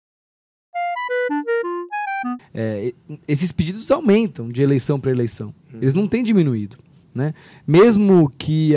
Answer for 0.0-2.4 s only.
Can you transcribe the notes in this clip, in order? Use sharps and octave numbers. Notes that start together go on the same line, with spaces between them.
F5
B5
B4
D4
A#4
F4
G#5
G5
B3